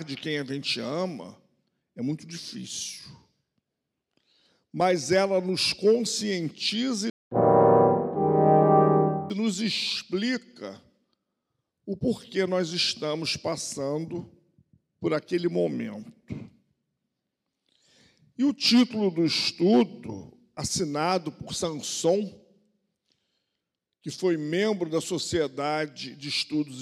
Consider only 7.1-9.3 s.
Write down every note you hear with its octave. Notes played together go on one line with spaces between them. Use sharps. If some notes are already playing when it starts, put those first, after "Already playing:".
F2 A#2 D#3 F#3 G3 B3
F#2 D#3 G3 G#3 G4